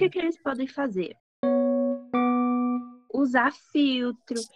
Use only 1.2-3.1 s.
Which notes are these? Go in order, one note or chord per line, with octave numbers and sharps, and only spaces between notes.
B3 C#5
B3 D6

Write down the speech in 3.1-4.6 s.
Usar filtro,